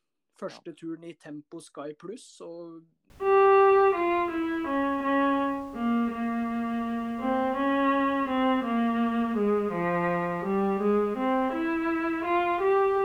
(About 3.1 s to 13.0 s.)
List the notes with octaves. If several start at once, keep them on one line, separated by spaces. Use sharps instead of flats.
G4
F4
E4
C#4
C#4
A#3
A#3
C4
C#4
C4
A#3
G#3
F3
G3
G#3
C4
E4
F4
G4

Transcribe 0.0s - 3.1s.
Første turen i Tempo Sky Pluss, og